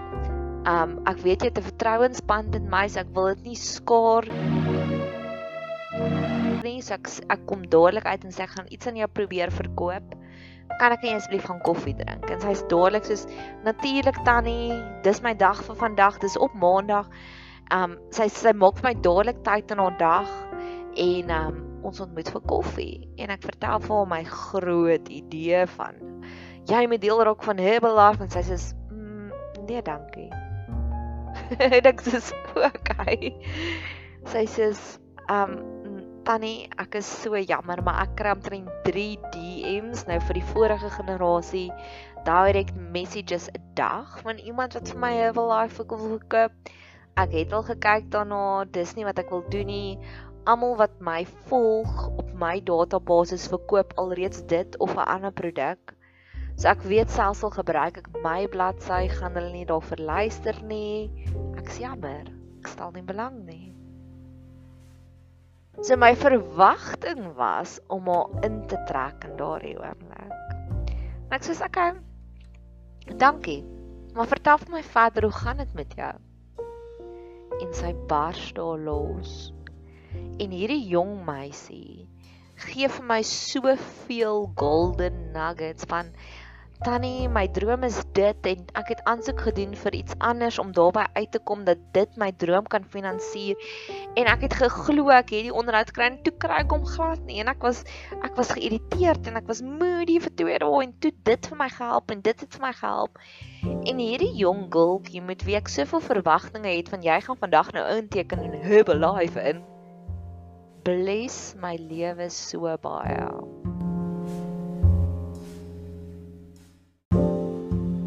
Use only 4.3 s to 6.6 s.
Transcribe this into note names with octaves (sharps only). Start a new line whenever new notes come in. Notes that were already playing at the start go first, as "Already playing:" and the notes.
Already playing: F#2 D#3 F#3 A#3
C#5
E5
E5
F#2 D#3 A#3 E5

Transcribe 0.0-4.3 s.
Um ek weet jy het 'n vertrouensband in my, so ek wil dit nie skaar